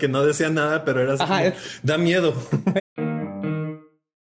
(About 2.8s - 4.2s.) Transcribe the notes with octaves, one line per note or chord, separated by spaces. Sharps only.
D#3 A#3
G2
D#3